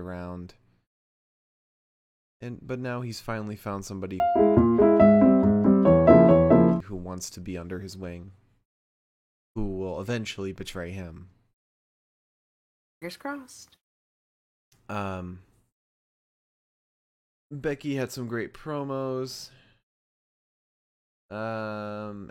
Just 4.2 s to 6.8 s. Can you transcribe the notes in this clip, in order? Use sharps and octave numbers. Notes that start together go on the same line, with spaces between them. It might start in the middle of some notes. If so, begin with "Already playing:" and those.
Already playing: F5
G#3 E4
A#2
G#3 E4
G#2 E5
G3 C4
G#2
G3 C4
E2 C#5
C#3 F3 A#3 E4 E5
E2 C#5
C#3 F3 A#3 E4 E5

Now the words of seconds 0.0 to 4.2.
around. And but now he's finally found somebody